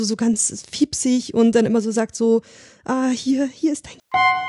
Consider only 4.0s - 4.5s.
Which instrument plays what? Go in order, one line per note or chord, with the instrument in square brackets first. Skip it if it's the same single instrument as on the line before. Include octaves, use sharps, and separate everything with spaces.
[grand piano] F#5 [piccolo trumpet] C6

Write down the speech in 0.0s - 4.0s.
so ganz fiepsig und dann immer so sagt so, ah, hier, hier ist dein